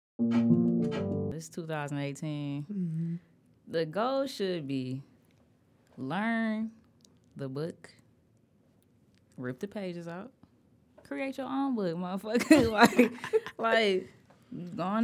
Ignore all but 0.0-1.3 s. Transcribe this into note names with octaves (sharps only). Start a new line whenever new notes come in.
A#2
A#2
F3
A#2
D3
G2
D3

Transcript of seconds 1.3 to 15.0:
It's 2018. Mm-hmm. The goal should be learn the book, rip the pages out, create your own book, motherfucker. like, like go